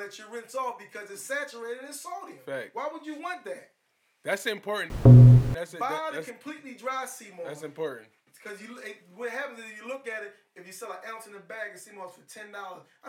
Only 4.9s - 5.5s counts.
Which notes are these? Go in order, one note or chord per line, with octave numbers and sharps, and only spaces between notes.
B2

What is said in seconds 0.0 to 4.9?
that you rinse off because it's saturated in sodium. Fact. Why would you want that? That's important.